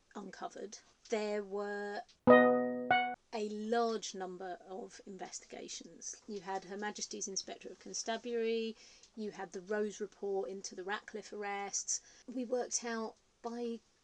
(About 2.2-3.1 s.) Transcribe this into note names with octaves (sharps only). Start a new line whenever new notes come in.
B3 D#5
F#5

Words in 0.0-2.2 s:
uncovered, there were